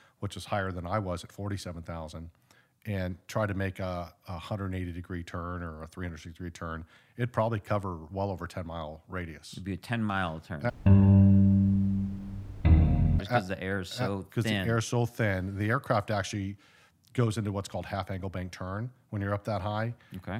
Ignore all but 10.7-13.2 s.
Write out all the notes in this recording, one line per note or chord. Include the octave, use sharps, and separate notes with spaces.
G2
F1 D#2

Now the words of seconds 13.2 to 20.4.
just because uh, the air is uh, so thin. because the thin. air's so thin. The aircraft actually goes into what's called half angle bank turn when you're up that high, Okay.